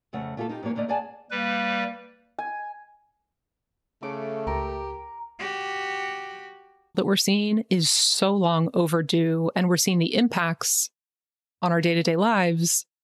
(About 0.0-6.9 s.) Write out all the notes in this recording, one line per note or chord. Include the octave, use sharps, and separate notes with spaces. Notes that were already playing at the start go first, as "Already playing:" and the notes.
F2 C#3 A3 F#5
A3 A#3 F4 G#4 A4
D#4 F4 G4
G#2 F3 A#3 C#5
G#2 D3 A3 A#3 D5 D#5
G#4 C#5 D5 F#5 G#5 A5
G3 A#3 B4
G#5
C#3 A3 D6
C#2 G4 A#4
F#4 G4